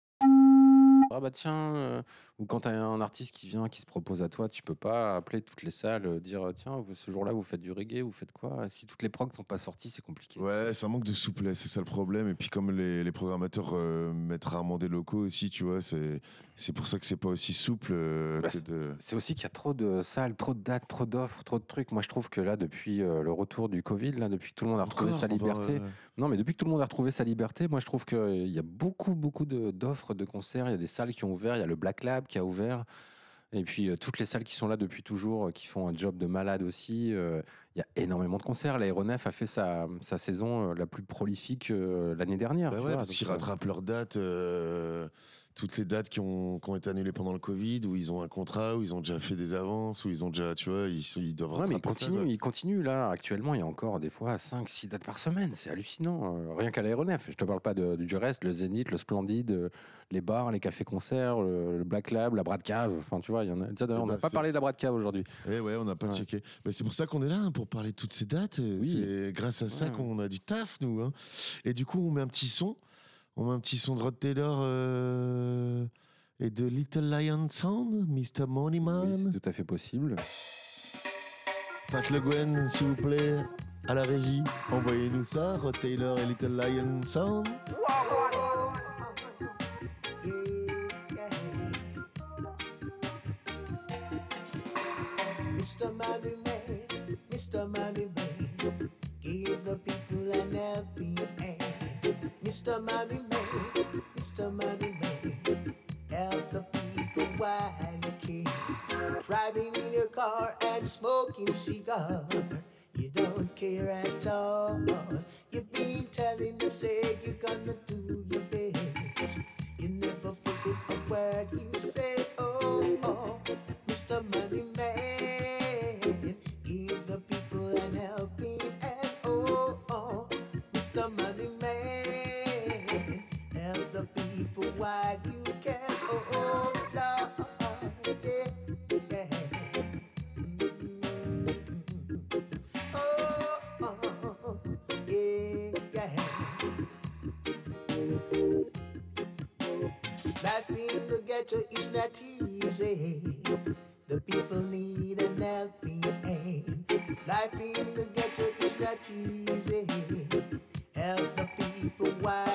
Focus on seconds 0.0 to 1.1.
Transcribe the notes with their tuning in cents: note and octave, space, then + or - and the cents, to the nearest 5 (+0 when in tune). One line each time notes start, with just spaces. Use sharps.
C4 +45